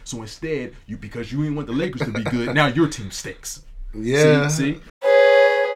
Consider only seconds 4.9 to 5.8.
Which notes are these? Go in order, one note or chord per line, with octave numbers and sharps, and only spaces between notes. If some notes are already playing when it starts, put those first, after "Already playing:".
G#4 B4 C#5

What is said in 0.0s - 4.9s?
So instead, you because you didn't want the Lakers to be good, now your team stinks. Yeah, see, see?